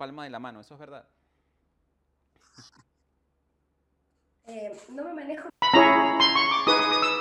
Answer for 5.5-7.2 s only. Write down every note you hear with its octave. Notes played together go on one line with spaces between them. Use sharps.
B5
C#4 E4 G#4 C#5 A#5
C6
C#6
D6
D#4 G#4 B4 D#6
D#6
D#6
E6